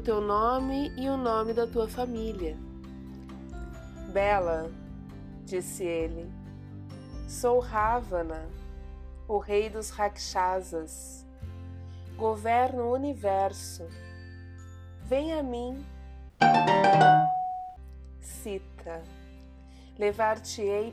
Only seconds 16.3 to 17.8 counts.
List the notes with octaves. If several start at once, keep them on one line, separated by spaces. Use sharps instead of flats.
D#2 G5
A5
G3 A#5
G5
D#3
F#5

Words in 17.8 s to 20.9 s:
Sita. Levar-te-ei